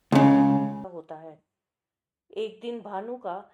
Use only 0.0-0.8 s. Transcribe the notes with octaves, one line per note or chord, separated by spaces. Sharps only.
C#2 C#3